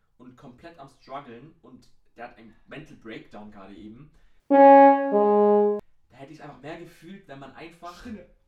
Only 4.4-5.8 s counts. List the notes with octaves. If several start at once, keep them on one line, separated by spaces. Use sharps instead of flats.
C#4
G#3